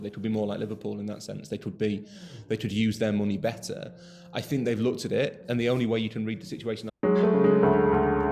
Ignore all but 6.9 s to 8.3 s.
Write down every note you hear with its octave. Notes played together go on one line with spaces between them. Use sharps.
F#3 G#3
A3
C#3
G#3
D2 A3
D2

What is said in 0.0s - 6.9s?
They could be more like Liverpool in that sense. They could be, they could use their money better. I think they've looked at it, and the only way you can read the situation,